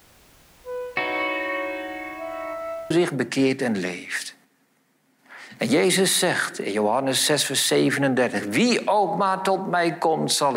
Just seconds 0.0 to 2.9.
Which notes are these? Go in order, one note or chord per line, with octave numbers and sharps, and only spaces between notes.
B4
D#4 E4 F#4 C#5
E5